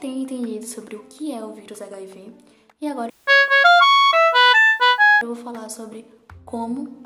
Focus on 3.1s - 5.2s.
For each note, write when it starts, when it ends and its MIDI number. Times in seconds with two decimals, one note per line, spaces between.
3.28 3.42 73
3.50 3.62 73
3.64 3.77 77
3.81 4.09 85
4.13 4.28 76
4.34 4.53 71
4.54 4.72 81
4.81 4.92 71
4.99 5.19 80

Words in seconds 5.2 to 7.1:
eu vou falar sobre como